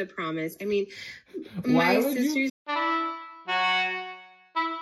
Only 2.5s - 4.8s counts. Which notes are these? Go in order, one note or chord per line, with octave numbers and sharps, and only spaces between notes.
D4
E4
F#3 F#4
E4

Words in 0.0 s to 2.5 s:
promise. I mean, why my would you